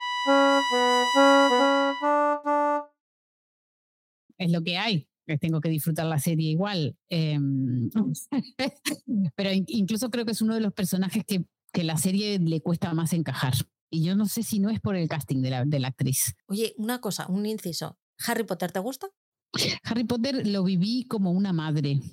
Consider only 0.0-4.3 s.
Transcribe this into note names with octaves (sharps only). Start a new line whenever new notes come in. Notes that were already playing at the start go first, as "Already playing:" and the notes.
Already playing: B5
C#4
B3
C#4
B3
C#4
D4
D4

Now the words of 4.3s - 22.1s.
es lo que hay. que Tengo que disfrutar la serie igual. Em, pero in- incluso creo que es uno de los personajes que, que la serie le cuesta más encajar. Y yo no sé si no es por el casting de la, de la actriz. Oye, una cosa, un inciso. ¿Harry Potter te gusta? Harry Potter lo viví como una madre.